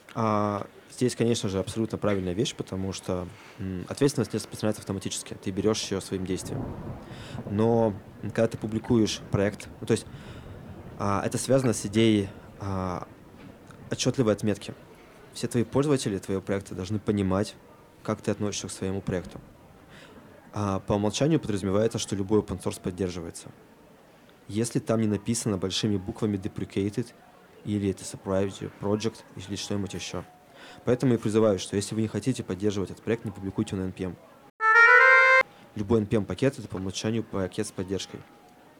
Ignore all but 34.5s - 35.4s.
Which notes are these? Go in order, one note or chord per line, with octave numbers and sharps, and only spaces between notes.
A4
A#4
B4
C5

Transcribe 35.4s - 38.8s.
Любой NPM-пакет— это по умолчанию пакет с поддержкой.